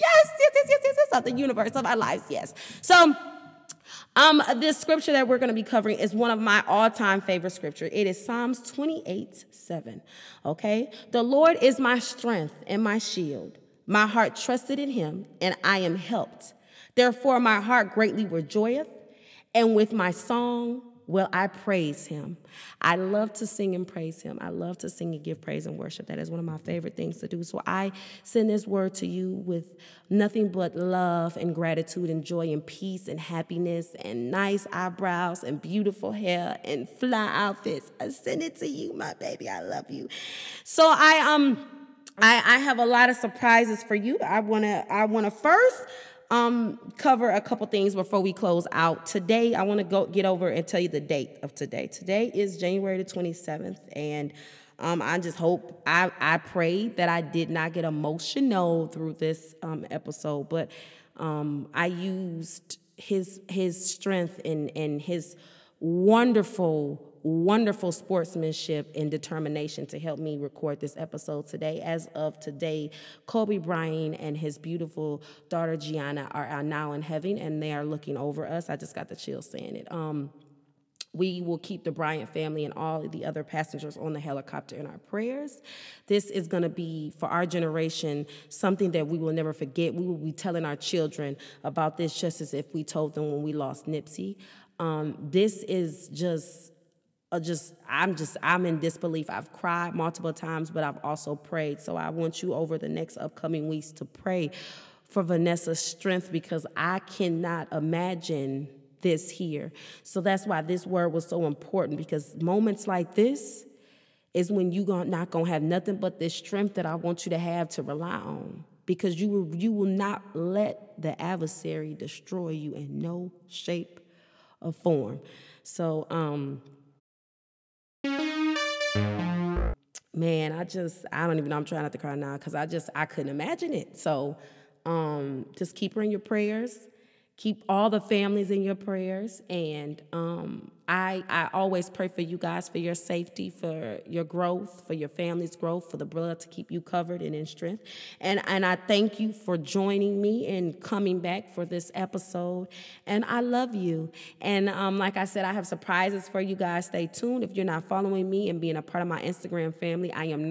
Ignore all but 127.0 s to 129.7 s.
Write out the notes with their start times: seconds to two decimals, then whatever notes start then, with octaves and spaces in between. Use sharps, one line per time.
128.04 C#4
128.18 D#4
128.56 D5
128.80 D5
128.95 G#2
129.19 F3
129.56 A1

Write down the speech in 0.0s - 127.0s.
Yes, yes, yes, yes, yes, yes. Of the universe of our lives. Yes. So, um, this scripture that we're going to be covering is one of my all-time favorite scripture. It is Psalms 28, 7. Okay. The Lord is my strength and my shield. My heart trusted in him, and I am helped. Therefore, my heart greatly rejoiceth, and with my song will I praise him. I love to sing and praise him. I love to sing and give praise and worship. That is one of my favorite things to do. So I send this word to you with nothing but love and gratitude and joy and peace and happiness and nice eyebrows and beautiful hair and fly outfits. I send it to you, my baby. I love you. So I um I, I have a lot of surprises for you. I wanna I wanna first um, cover a couple things before we close out. Today, I want to go get over and tell you the date of today. Today is January the 27th, and um, I just hope I I pray that I did not get emotional through this um, episode, but um, I used his his strength and and his wonderful wonderful sportsmanship and determination to help me record this episode today. As of today, Kobe Bryant and his beautiful daughter Gianna are, now in heaven and they are looking over us. I just got the chills saying it. Um, we will keep the Bryant family and all the other passengers on the helicopter in our prayers. This is going to be, for our generation, something that we will never forget. We will be telling our children about this just as if we told them when we lost Nipsey. Um, this is just just I'm just I'm in disbelief. I've cried multiple times, but I've also prayed. So I want you over the next upcoming weeks to pray for Vanessa's strength because I cannot imagine this here. So that's why this word was so important because moments like this is when you are not gonna have nothing but this strength that I want you to have to rely on. Because you will, you will not let the adversary destroy you in no shape or form. So um